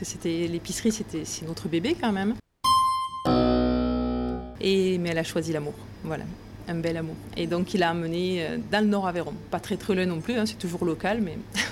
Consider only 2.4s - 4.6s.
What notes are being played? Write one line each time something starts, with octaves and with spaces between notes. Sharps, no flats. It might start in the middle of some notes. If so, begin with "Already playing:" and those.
C6
B1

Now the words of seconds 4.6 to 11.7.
Et mais elle a choisi l'amour. Voilà. Un bel amour. Et donc, il a amené euh, dans le Nord Aveyron. Pas très très loin non plus, hein, c'est toujours local, mais